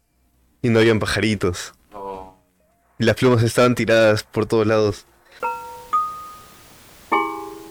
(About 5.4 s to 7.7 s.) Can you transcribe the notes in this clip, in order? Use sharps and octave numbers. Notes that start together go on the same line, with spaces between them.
B4 A#5
D#6
E4 G4 G#4 G#5 C6